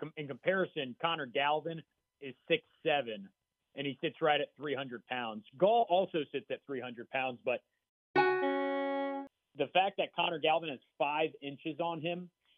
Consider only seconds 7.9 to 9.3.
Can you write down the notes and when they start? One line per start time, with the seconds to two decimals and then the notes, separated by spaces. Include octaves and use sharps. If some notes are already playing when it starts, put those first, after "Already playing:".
8.16 F#4 G#5
8.42 C#4